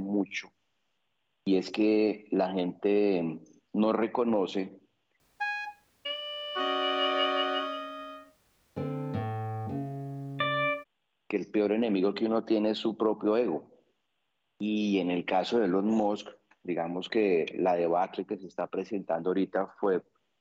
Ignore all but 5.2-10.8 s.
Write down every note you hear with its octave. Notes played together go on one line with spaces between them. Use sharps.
G#5
D5
C#4 F#4 D#5
D3 C4
A2
C#3
D5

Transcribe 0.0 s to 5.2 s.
mucho, y es que la gente no reconoce